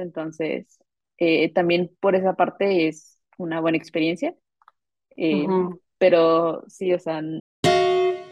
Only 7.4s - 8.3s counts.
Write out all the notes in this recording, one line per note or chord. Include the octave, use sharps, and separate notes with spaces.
F#4 D#5 F5